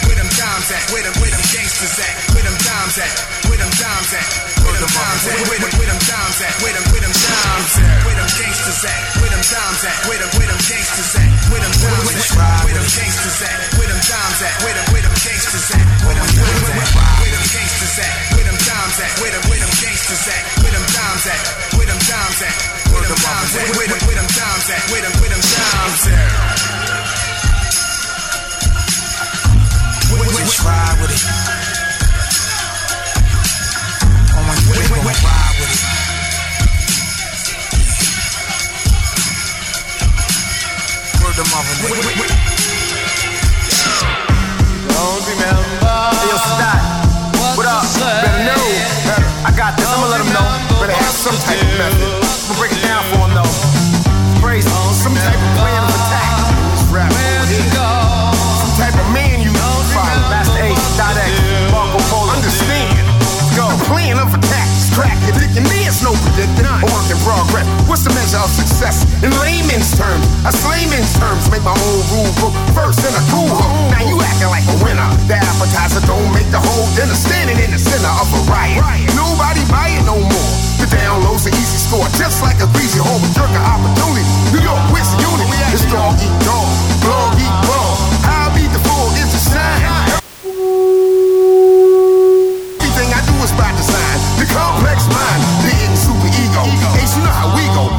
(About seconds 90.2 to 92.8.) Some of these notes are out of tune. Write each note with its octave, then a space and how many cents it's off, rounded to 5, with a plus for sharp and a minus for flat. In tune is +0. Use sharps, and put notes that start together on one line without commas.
F#4 +20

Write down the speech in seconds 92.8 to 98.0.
Everything I do is by design. The complex mind, the hidden super ego. Ace, you know how we go.